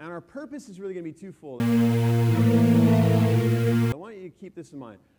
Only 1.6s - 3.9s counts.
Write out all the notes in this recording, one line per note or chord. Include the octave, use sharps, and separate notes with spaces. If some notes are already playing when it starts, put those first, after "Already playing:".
Already playing: A#2 A#3
A#3
A2 E3
A3
A#2 A#3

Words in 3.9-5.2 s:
I want you to keep this in mind.